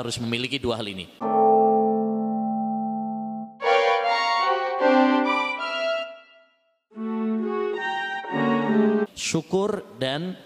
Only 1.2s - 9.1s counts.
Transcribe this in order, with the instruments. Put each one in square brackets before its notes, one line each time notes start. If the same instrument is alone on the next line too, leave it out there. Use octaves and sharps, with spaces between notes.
[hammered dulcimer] D#3 A3 C4 D5
[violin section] A#4 B4 C#5 D5 F5 G5
F5 A#5 C#6
F#4 G4 C5
C4 D4 G4 C5
B5 D6
E5 F6
[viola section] A3 F#4
F#4 G#4
G5 A#5
D3 A#3 C#4 F#4 A#5
G#3 A3 G4